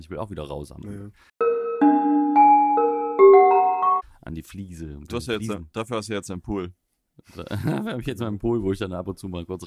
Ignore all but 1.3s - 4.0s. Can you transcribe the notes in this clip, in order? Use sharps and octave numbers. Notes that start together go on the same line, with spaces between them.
A#4
D4
G#5
A#4
G4
F#5
A#5
C#6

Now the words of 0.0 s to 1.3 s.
Ich will auch wieder raus am, Ja.